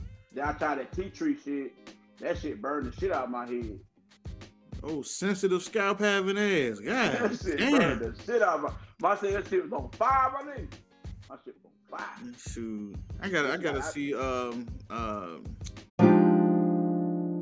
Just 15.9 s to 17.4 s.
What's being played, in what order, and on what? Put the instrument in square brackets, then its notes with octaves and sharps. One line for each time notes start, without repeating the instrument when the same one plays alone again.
[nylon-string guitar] F3 G#3 D4 D#4 F4 G4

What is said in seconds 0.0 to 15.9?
Then I tried that tea tree shit. That shit burned the shit out of my head. Oh, sensitive scalp having ass. that God shit damn. burned the shit out of my. My shit, that shit was on fire, my nigga. My shit was on fire. Shoot, I gotta, I gotta see. Um, um,